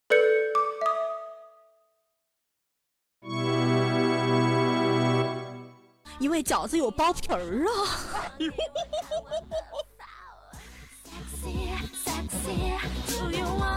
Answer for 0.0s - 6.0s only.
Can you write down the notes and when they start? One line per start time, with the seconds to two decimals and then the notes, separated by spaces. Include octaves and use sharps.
0.10 A4 B4 D5 G6 C#7
0.55 D6
0.81 E5 D#6
3.24 B2 G3 E4 C#6